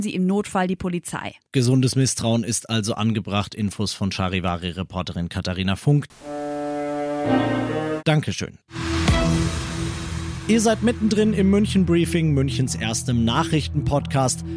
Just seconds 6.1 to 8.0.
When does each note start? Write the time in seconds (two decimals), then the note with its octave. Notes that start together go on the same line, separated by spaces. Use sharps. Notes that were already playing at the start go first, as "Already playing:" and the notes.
6.22 D3
7.25 A#1 A#2 C4 D#4 G5
7.65 D#3 D#4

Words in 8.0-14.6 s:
Dankeschön. Ihr seid mittendrin im München Briefing, Münchens erstem Nachrichtenpodcast.